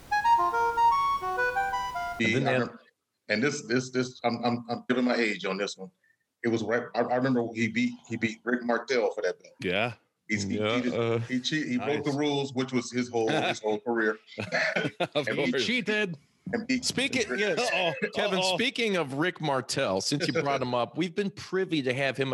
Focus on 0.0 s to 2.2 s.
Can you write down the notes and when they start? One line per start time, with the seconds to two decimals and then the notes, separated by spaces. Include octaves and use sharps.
0.12 G#5
0.24 A#5
0.38 F4
0.53 A#4
0.77 A#5
0.91 C#6
1.22 F#4
1.37 B4
1.56 G5
1.73 B5
1.95 F5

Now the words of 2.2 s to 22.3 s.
He, And then remember- and this this this I'm, I'm I'm giving my age on this one. It was right. I, I remember he beat he beat Rick Martel for that belt. Yeah. He's, he, Yeah, cheated, uh, he cheat, he broke the rules, which was his whole his whole career. of And he. Cheated. And beat Speaking, Rick- yes, Uh-oh. Kevin. Uh-oh. Speaking of Rick Martel, since you brought him up, we've been privy to have him